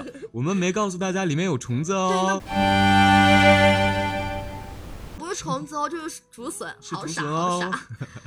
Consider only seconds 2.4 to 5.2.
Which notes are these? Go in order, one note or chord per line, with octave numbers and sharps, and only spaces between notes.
G2 G3 D4 G5 A5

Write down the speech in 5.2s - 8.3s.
不是虫子哦，就是竹笋，好傻好傻。